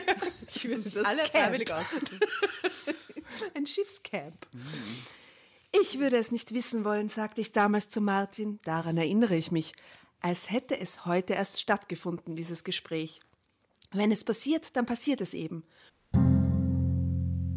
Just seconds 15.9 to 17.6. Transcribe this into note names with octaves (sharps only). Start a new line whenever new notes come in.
F2 C3 G3 C4